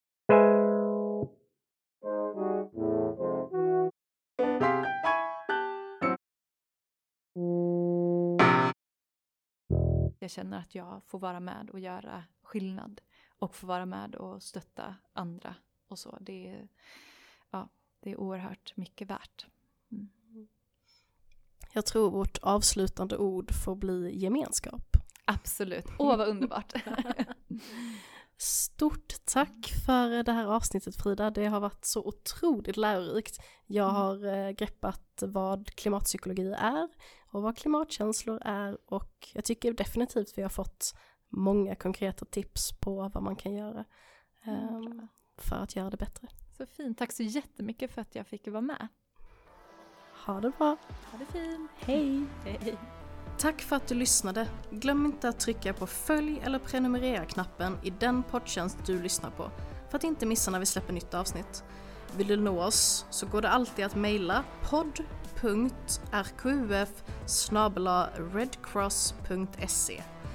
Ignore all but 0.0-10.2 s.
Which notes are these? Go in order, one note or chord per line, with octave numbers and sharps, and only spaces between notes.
G#3 B4 C5 E5 G#5
G#3 D#4 C5
G3 D#4 F#4 G#4
E2 A2
F2 G#2 C3 C5
E3 F#4
B3 D4
C3 G4 G#4 F5 C6 B6
G5 G6
E5 G#5 B5 C#6 G#6 D#7
G4 A5 F#6 G6
A1 F#3 C4 E6 C#7
F3
A#1 C3
E1